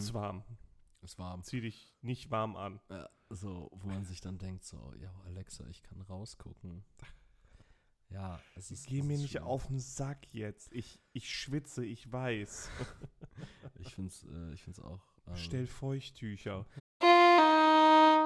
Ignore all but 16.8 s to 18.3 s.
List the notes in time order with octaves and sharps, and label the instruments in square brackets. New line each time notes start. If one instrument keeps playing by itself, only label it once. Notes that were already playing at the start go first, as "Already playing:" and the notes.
[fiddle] F4
D#4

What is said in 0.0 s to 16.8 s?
Ist warm. Es war Zieh dich nicht warm an. äh, so, wo man sich dann denkt, so, ja, Alexa, ich kann rausgucken. Ja, es ist. Geh mir ist nicht schlimm. auf den Sack jetzt. Ich, ich schwitze, ich weiß. Ich finde es äh, ich find's auch. Ähm, Stell Feuchttücher.